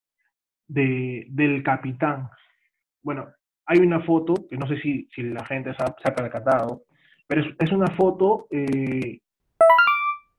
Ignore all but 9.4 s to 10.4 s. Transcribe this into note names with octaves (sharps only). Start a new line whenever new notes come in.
E5
B5
F6
D6